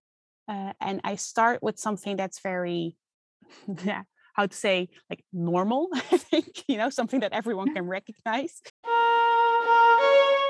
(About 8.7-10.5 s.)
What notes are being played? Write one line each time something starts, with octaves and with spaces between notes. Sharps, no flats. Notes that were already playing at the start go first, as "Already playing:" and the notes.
A#4
A#4
C#5